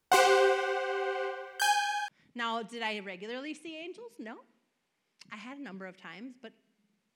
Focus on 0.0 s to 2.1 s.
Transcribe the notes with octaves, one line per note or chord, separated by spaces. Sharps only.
G4 C5 F#5
G#5 G6